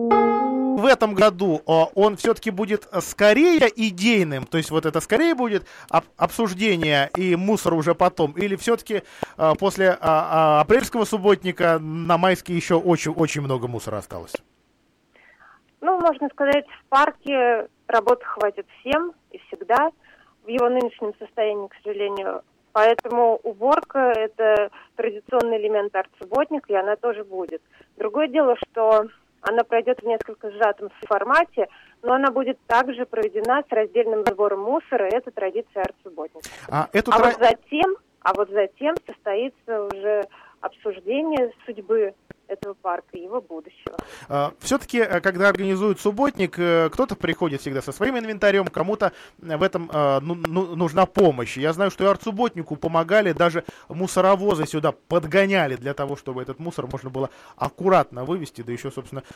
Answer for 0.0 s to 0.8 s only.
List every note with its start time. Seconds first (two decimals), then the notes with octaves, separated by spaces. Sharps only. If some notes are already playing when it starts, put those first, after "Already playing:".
Already playing: A#3
0.11 G#4
0.39 C4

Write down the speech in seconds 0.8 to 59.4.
в этом году, он все-таки будет скорее идейным, то есть вот это скорее будет об, обсуждение и мусор уже потом, или все-таки а, после а, а, апрельского субботника на майске еще очень-очень много мусора осталось? Ну, можно сказать, в парке работы хватит всем и всегда. В его нынешнем состоянии, к сожалению, Поэтому уборка– это традиционный элемент арт-субботника, и она тоже будет. Другое дело, что она пройдет в несколько сжатом формате, но она будет также проведена с раздельным сбором мусора, это традиция арт-субботника. А, эту а тра... вот затем, а вот затем состоится уже обсуждение судьбы этого парка и его будущего. А, Все-таки, э, когда организуют субботник, э, кто-то приходит всегда со своим инвентарем, кому-то в этом э, ну- ну- нужна помощь. Я знаю, что и артсубботнику помогали, даже мусоровозы сюда подгоняли для того, чтобы этот мусор можно было аккуратно вывести, да еще, собственно,